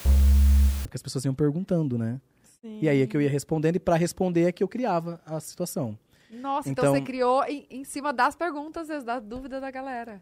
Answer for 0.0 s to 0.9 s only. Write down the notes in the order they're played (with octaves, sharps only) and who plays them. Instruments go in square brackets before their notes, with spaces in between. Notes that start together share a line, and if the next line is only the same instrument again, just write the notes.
[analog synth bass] C#2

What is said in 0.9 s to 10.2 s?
porque as pessoas iam perguntando, né? Sim. E aí é que eu ia respondendo, e pra responder é que eu criava a situação. Nossa, então, Então- você criou em, em cima das perguntas, e da dúvida da galera.